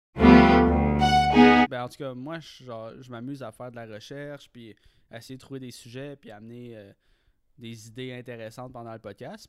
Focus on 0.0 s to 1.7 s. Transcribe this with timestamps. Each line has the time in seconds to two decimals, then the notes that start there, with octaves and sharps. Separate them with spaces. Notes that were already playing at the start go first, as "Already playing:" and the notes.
0.19 D2 F3 G3 A3 B3 G4
0.67 D2
1.01 F#5
1.33 B3 D#4 G#4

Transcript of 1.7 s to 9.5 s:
Ben, en tout cas, moi, je, genre, je m'amuse à faire de la recherche, puis à essayer de trouver des sujets, puis amener euh, des idées intéressantes pendant le podcast.